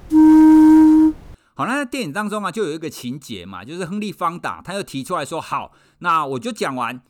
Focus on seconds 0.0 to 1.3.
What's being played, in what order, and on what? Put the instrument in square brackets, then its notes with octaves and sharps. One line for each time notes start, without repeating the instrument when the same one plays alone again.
[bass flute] D#4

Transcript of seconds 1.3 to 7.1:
好，那在电影当中啊，就有一个情节嘛，就是亨利·方达他又提出来说：“好，那我就讲完。